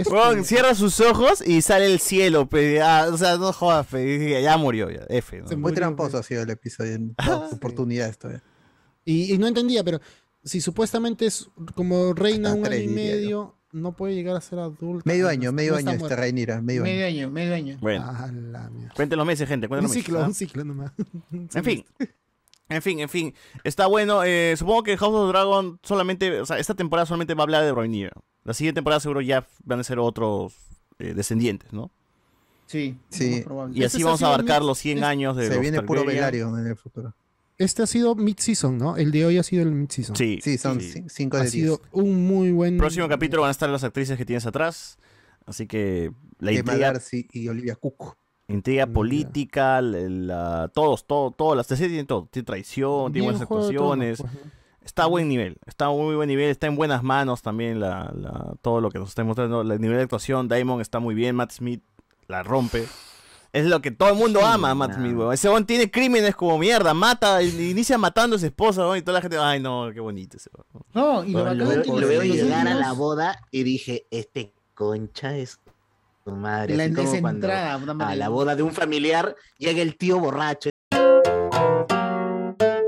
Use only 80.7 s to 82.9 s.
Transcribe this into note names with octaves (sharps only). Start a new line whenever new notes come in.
C#4 F4 C5
F2 F4
B2 D#3 E3
F#3 A#3 G4
A3